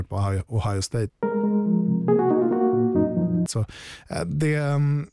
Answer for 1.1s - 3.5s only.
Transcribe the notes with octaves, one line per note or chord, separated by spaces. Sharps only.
G#3 A#4
G#3
F3
C3
A#3 G#4
F#4
A#3 D#4
F4
A#3 F#4
A#2
F#2 D#4
F3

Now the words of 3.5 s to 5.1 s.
Så det, um,